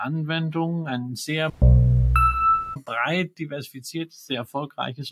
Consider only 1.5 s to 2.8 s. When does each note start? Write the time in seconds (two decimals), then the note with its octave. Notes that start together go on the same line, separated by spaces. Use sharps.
1.62 B1
2.16 E6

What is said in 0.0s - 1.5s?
Anwendungen. Ein sehr